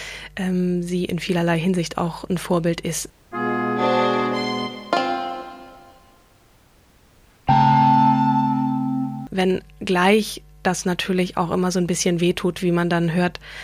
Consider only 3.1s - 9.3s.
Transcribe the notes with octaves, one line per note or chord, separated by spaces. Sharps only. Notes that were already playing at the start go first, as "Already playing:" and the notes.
B2 G#3 B3 F4 G#4
D4 F#4 G#4 C5
C6
C4 F4
C#3 A3 C4 G5 A5 A#5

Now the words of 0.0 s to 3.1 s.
ähm, sie in vielerlei Hinsicht auch ein Vorbild ist.